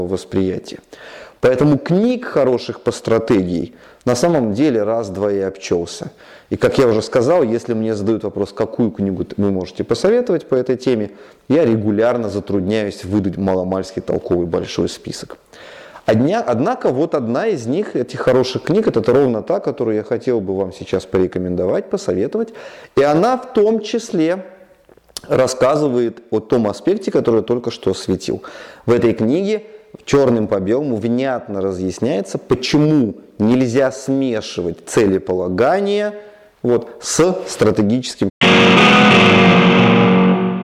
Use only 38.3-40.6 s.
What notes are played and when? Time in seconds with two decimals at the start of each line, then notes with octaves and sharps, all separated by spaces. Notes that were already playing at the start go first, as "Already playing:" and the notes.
38.43 G#2 F#3 A#3
38.76 F3 G#3 B3
39.10 G#2 F#3 A#3
39.44 F3
39.77 A#2